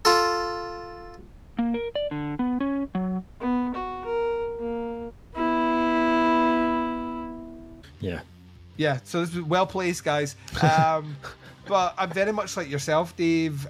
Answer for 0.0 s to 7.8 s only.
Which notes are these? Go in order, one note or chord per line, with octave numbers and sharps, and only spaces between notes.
F4 A4
A#3
A#4
D5
D3
B3
C#4
F#3
B3
F#4
A#4
A#3
B3 E4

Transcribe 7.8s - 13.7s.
Yeah. Yeah, so this was well placed, guys. Um, but I'm very much like yourself, Dave.